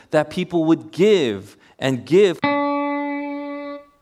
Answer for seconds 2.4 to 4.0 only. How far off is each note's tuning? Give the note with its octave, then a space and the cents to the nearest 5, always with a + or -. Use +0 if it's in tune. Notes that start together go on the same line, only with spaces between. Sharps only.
D4 -40